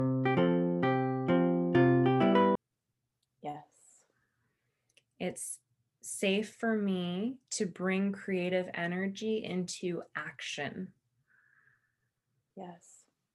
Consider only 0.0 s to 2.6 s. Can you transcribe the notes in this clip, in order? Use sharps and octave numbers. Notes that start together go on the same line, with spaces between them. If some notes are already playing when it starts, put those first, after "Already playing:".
Already playing: C3
G4
F3 C4 A4
C3 G4
F3 C4
C3 F4
G4
G3 B3 E4
B4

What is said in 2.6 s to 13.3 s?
Yes. It's safe for me to bring creative energy into action. Yes.